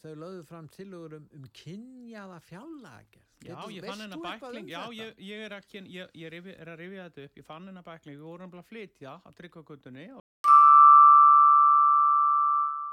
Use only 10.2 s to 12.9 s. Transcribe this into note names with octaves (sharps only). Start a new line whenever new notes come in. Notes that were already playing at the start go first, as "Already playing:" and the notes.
D6 E6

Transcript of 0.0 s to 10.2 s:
þau lögðu fram tillögur um, um kynjaða fjárlager. Já, ég fann hennar bækling, já, ég, ég, er að, kyn- ég, ég rifi- að rifja þetta upp, ég fann hennar bækling, við vorum bara að flytja að tryggvakutunni á